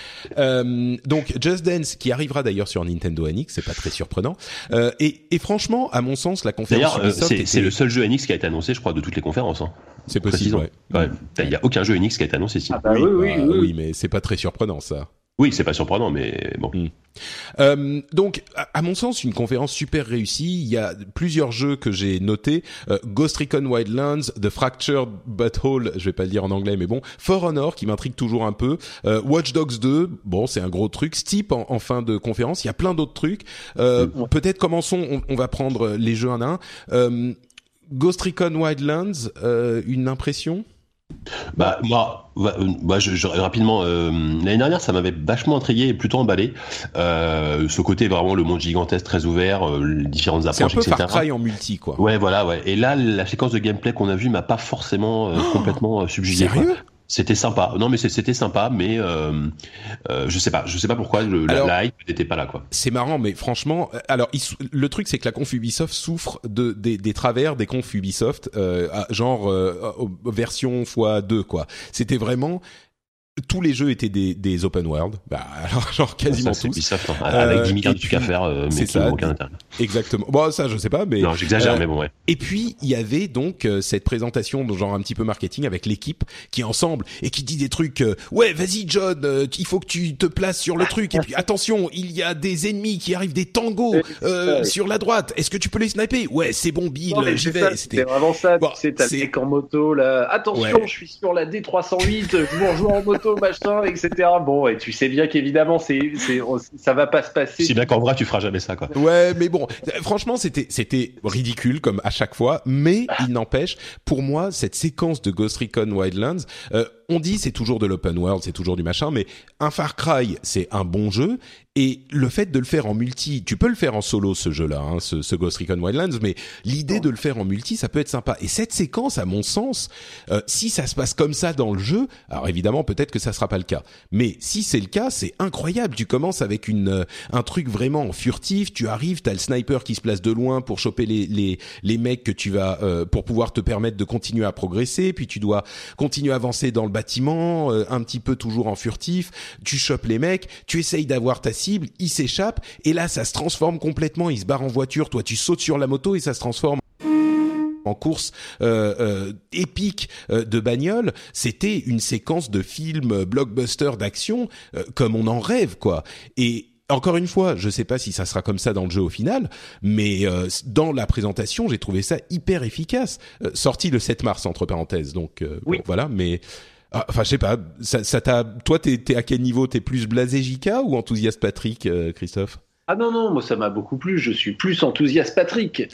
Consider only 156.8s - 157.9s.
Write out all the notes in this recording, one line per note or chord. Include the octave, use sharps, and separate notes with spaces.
D#4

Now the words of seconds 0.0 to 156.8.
Euh, donc Just Dance qui arrivera d'ailleurs sur Nintendo NX, c'est pas très surprenant. et, et, franchement, à mon sens, la conférence D'ailleurs, c'est le seul jeu NX qui a été annoncé, je crois, de toutes les conférences. Hein. C'est possible. Ouais. Il y a aucun jeu Enix qui a été annoncé ici. Ah bah oui, oui, bah, oui, oui, mais c'est pas très surprenant ça. Oui, c'est pas surprenant, mais bon. Mm. Euh, donc, à, à mon sens, une conférence super réussie. Il y a plusieurs jeux que j'ai notés euh, Ghost Recon Wildlands, The Fractured Butthole, je vais pas le dire en anglais, mais bon, For Honor qui m'intrigue toujours un peu, euh, Watch Dogs 2, bon, c'est un gros truc. Steep en, en fin de conférence. Il y a plein d'autres trucs. Euh, Peut-être commençons. On, on, va prendre les jeux un à un. Euh, Ghost Recon Wildlands, euh, une impression? Bah moi, bah, je, je, rapidement, euh, l'année dernière, ça m'avait vachement intrigué et plutôt emballé. Euh, ce côté vraiment le monde gigantesque, très ouvert, euh, les différentes approches, C'est un peu etc. Far Cry en multi, quoi. Ouais, voilà, ouais. Et là, la séquence de gameplay qu'on a vue m'a pas forcément euh, complètement euh, subjugué. Sérieux? quoi. C'était sympa. Non, mais c'était sympa, mais euh, euh, je sais pas, je sais pas pourquoi le, Alors, la, hype n'était pas là, quoi. C'est marrant, mais franchement, euh, alors il, le truc c'est que la conf Ubisoft souffre de des, des travers des confs Ubisoft, euh, genre euh, version x2 quoi. C'était vraiment tous les jeux étaient des, des open world, bah alors genre quasiment ça, tous. Ubisoft, hein, avec 10 milliards de trucs à faire, euh, mais c'est ça, aucun intérêt. Exactement. Bon, ça je sais pas, mais non, j'exagère, euh, mais bon, ouais. Et puis il y avait donc euh, cette présentation, genre un petit peu marketing avec l'équipe qui est ensemble et qui dit des trucs. euh, ouais, vas-y John, euh, il faut que tu te places sur le truc. Et puis attention, il y a des ennemis qui arrivent, des tangos euh, sur la droite. Est-ce que tu peux les sniper Ouais, c'est bon, Bill, j'y vais. C'était vraiment ça. Bon, tu sais, t'as c'est- le mec en moto là. Attention, Ouais. je suis sur la D308. Je vous en moto, machin, etc. Bon, et tu sais bien qu'évidemment, c'est, c'est, ça va pas se passer. Si bien qu'en vrai, tu feras jamais ça, quoi. Ouais, mais bon, franchement, c'était c'était ridicule comme à chaque fois, mais il n'empêche, pour moi, cette séquence de Ghost Recon Wildlands, euh, on dit c'est toujours de l'open world, c'est toujours du machin, mais un Far Cry, c'est un bon jeu, et le fait de le faire en multi, tu peux le faire en solo ce jeu-là, hein, ce, ce Ghost Recon Wildlands, mais l'idée de le faire en multi, ça peut être sympa. Et cette séquence, à mon sens, euh, si ça se passe comme ça dans le jeu, alors évidemment peut-être que ça sera pas le cas, mais si c'est le cas, c'est incroyable. Tu commences avec une euh, un truc vraiment furtif, tu arrives, t'as le sniper qui se place de loin pour choper les les les mecs que tu vas euh, pour pouvoir te permettre de continuer à progresser, puis tu dois continuer à avancer dans le bâtiment, euh, un petit peu toujours en furtif. Tu chopes les mecs, tu essayes d'avoir ta cible, ils s'échappent, et là ça se transforme complètement. Ils se barrent en voiture, toi tu sautes sur la moto et ça se transforme